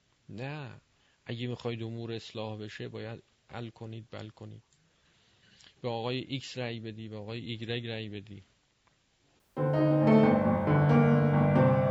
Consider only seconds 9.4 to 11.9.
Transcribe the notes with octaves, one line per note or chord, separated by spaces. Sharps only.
D3 C4
D#4
D3
C4
A1
A3
G1 C4
F2
D3
G1 A#3
G1
G1
C3 C4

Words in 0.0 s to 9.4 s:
نه. اگه می‌خواید امور اصلاح بشه باید ال کنید بل کنید. به آقای ایکس رأی بدی به آقای ایگرگ رأی بدی.